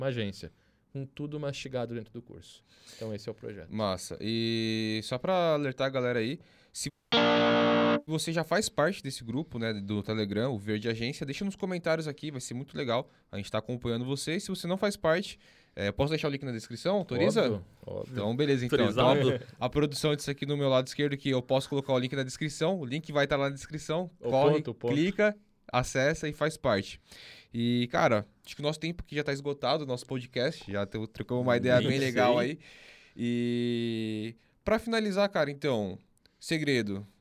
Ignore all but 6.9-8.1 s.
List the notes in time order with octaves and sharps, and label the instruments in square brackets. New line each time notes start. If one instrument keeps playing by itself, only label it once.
[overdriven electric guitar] A#3 D4